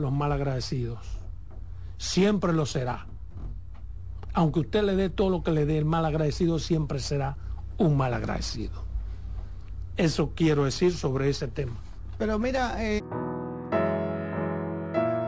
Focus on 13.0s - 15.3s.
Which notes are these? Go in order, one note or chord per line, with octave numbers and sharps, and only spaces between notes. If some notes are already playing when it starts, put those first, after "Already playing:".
Already playing: E2 B2 F#3 B3 D#4
E2 B2 F#3 B3 D#4
F#2 E3 G#3 E5
F#2 E3 G#3
A#2 A#3 E4 E5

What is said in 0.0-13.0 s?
los mal agradecidos, siempre lo será. Aunque usted le dé todo lo que le dé, el mal agradecido siempre será un mal agradecido. Eso quiero decir sobre ese tema. Pero mira, eh,